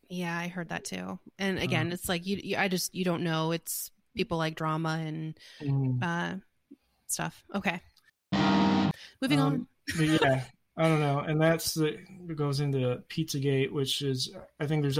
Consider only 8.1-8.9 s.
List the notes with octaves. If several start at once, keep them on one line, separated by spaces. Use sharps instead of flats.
G2 D#3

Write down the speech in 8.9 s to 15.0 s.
moving Um, on. yeah, I don't know, and that's the it goes into PizzaGate, which is I think there's